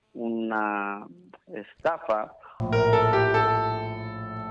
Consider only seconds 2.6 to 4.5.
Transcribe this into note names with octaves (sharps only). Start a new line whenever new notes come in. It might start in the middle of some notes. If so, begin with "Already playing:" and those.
Already playing: A#1 A2
A#4
A4
G4
A4